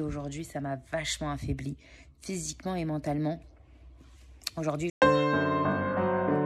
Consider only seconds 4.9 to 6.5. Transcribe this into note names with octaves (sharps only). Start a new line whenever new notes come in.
D3 C5
F#2
G1
F#3
D3